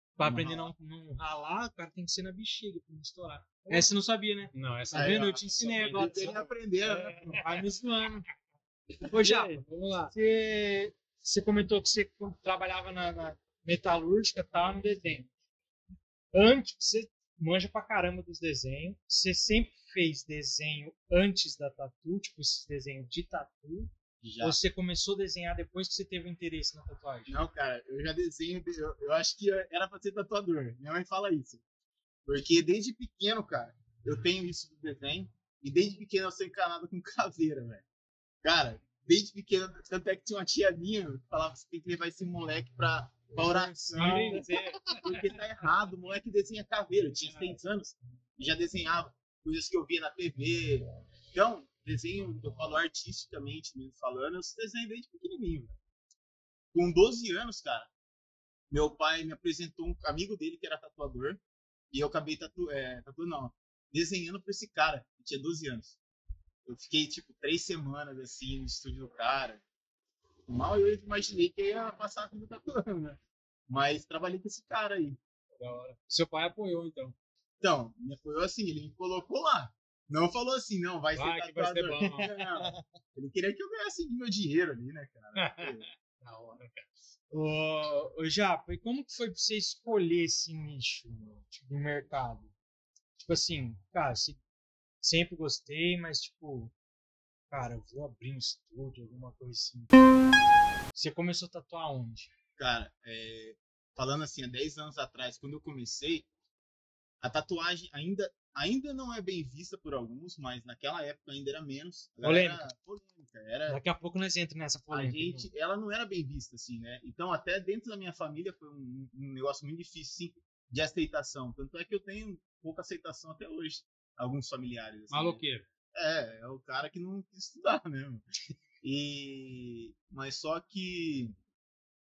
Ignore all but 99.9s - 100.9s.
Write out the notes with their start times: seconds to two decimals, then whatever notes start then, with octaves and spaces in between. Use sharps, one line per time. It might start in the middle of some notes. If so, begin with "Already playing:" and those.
99.93 C4
100.33 G#5